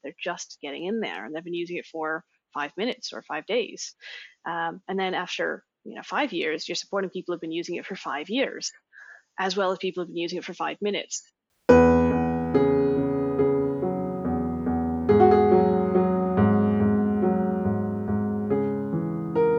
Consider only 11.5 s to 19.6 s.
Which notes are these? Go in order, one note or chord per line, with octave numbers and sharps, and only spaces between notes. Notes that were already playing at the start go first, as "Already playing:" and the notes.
E2 B4
E2
C#3 G#4
C#3
C#3 G#4
F#3
E2
E2
G#2 G#4
F#4
G#4
F#3
F#3
G#2
G#2
F#3
G#2
G#2
C#3 G#4
E3
A#4